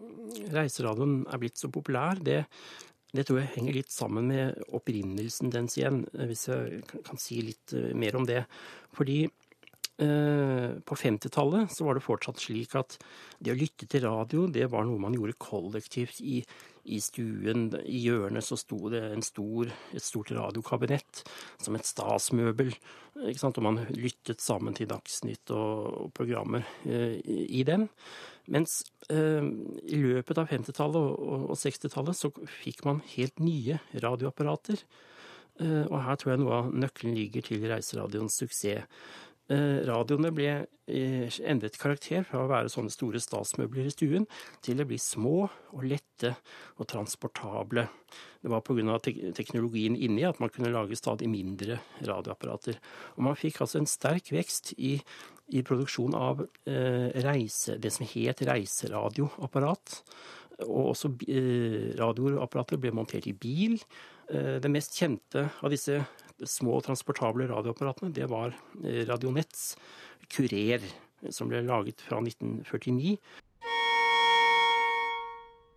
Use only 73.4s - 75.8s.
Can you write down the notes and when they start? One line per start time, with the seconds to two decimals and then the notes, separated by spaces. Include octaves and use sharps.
73.64 A#4 C#6